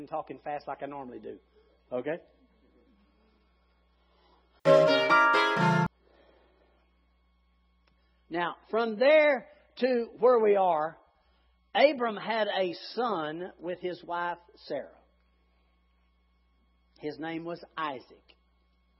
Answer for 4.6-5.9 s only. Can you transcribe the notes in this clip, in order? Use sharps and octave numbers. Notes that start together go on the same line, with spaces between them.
D#3 C4 G4 C#5 D#5
C3 C#4 A#4
E4 A#5 D6 F6
E4 G#4 C5
C#3 E3 G3 A3 F4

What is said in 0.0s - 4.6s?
and talking fast like I normally do. Okay?